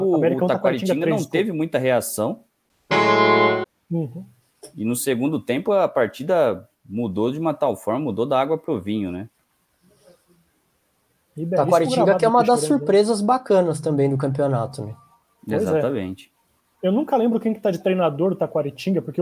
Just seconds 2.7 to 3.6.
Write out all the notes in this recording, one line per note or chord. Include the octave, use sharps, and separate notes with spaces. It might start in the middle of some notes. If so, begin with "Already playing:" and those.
A2 F#3 G#3 C6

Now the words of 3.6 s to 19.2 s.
Uhum. E no segundo tempo a partida mudou de uma tal forma, mudou da água para o vinho, né? Taquaritinga que é uma das surpresas bacanas também do campeonato, né? Pois é. Exatamente. É. Eu nunca lembro quem que tá de treinador do Taquaritinga, porque